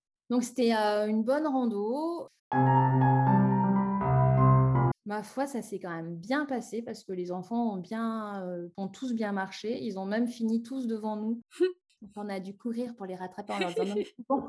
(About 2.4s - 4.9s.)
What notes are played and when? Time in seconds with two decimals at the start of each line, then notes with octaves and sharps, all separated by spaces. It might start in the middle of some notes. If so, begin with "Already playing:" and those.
2.52 C3 G#5
2.67 A#5
2.77 A5
2.89 C3
3.01 G#5
3.27 G3 A5
3.51 A#5
3.64 G3
3.76 B5
4.01 C2 B5
4.37 C3 C6
4.75 A#2 B5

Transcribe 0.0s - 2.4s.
Donc c'était euh, une bonne rando.